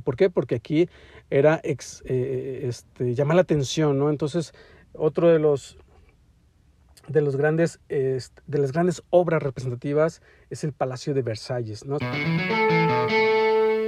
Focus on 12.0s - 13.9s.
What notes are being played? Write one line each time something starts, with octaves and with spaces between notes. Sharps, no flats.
B2
D3
E3
F#3
A3 A4
E3
B2
A3 A4